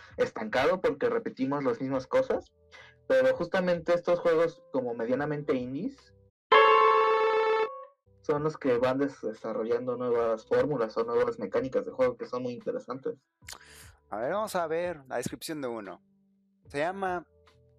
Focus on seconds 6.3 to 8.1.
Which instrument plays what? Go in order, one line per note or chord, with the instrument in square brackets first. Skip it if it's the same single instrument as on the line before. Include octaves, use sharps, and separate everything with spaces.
[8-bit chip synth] A4 [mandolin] C5 C#5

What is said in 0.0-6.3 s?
estancado porque repetimos las mismas cosas, pero justamente estos juegos como medianamente indies